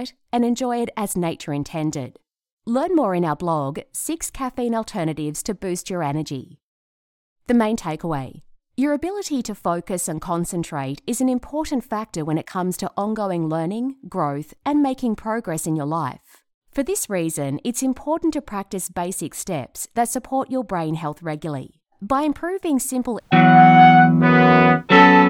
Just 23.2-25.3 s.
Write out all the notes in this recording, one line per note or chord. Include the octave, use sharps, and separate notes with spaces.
E2 E3 F#3 F#5
F#2 B3
F#3 B3 C#4 A4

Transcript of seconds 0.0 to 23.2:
it and enjoy it as nature intended. Learn more in our blog, 6 Caffeine Alternatives to Boost Your Energy. The main takeaway your ability to focus and concentrate is an important factor when it comes to ongoing learning, growth, and making progress in your life. For this reason, it's important to practice basic steps that support your brain health regularly. By improving simple